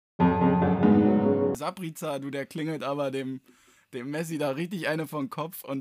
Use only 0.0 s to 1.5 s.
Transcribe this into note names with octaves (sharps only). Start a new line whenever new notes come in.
F2 F#3
F2 C#3
F#2 D4
G#2 B3
F#3
C#3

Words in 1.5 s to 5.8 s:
Sabriza, du, der klingelt aber dem, dem Messi da richtig eine vom Kopf und